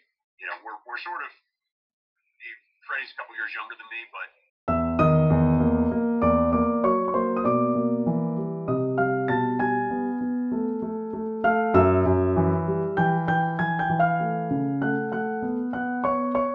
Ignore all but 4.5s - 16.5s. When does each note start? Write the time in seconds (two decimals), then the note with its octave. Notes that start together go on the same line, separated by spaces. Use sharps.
4.68 E2 E5 E6
4.99 D#3 D#5 D#6
5.30 E2
5.60 A#3
5.91 A#3
6.22 E2 D5 D6
6.52 A#3 D5 D6
6.84 F#3 C#5 C#6
7.08 C#6
7.14 A#3 C5 C6
7.37 D#6
7.44 B2 D5 D6
7.75 A#3
8.06 E3
8.37 G3
8.68 C3 D#5 D#6
8.98 G3 F5 F6
9.28 B2 A5 A6
9.59 G3 G#5 G#6
9.91 B3
10.21 B3
10.52 A3
10.82 A3
11.13 A3
11.44 A3 F5 F6
11.74 F#2 E5 E6
12.05 F#2
12.36 E3
12.67 G3
12.97 E3 G5 G6
13.27 E3 G5 G6
13.59 E3 G#5 G#6
13.79 G5 G6
13.90 E3
13.99 F5 F6
14.20 A3
14.51 C#3
14.81 A3 F#5 F#6
15.12 A3 F#5 F#6
15.42 B3
15.73 B3 F#5 F#6
16.04 B3 C#5 C#6
16.35 C#5 C#6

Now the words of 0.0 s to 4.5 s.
you know, we're we're sort of Freddie's a couple years younger than me, but